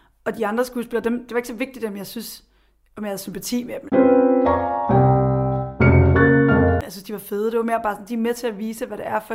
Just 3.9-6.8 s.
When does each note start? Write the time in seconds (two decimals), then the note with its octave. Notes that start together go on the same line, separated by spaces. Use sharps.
3.92 C4 C#4 F4 B4 C5
4.45 D5 F5 G#5 A#5 C#6
4.89 C2 G5
5.79 F1 C#2 F#4 F6 C#7
6.15 C#3 A#3 C#6 F#6 A6
6.48 F2 G#3 A#4 F5 F6